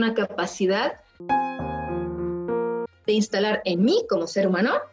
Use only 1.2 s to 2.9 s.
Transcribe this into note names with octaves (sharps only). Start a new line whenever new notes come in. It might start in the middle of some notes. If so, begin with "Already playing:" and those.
Already playing: F3
C4 G#5
D#2
F3
F3
A#3